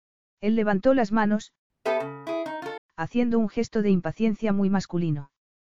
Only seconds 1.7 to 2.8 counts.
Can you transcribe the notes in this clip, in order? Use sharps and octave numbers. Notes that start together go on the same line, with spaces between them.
B3 G4 A4 B4 E5
C#3
E4 G#4
D#4
F4 A4